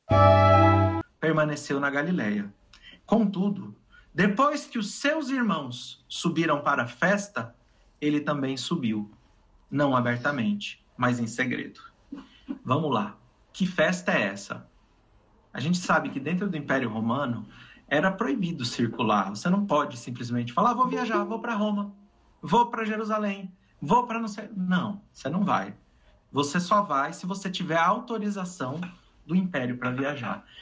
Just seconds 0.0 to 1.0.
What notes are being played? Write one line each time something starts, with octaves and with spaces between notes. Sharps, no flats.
G2 D5 E5 G#5
E4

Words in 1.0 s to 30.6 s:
permaneceu na Galiléia. Contudo, depois que os seus irmãos subiram para a festa, ele também subiu, não abertamente, mas em segredo. Vamos lá. Que festa é essa? A gente sabe que dentro do Império Romano era proibido circular. Você não pode simplesmente falar, ah, vou viajar, vou para Roma, vou para Jerusalém, vou para não sei. Não, você não vai. Você só vai se você tiver autorização do império para viajar.